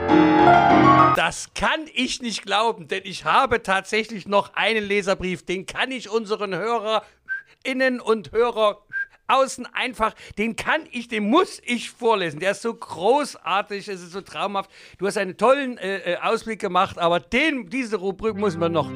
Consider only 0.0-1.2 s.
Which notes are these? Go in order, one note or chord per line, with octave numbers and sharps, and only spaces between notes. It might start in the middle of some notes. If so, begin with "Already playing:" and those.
Already playing: F1
F2 D#3 G#5
C#2 G#5
F5
G5
C3 D#3 G#3 G5
C#6
D#6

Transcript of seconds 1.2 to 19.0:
Das kann ich nicht glauben, denn ich habe tatsächlich noch einen Leserbrief, den kann ich unseren HörerInnen und Hörer außen einfach, den kann ich, den muss ich vorlesen. Der ist so großartig, es ist so traumhaft. Du hast einen tollen äh, äh, Ausblick gemacht, aber den, diese Rubrik muss man noch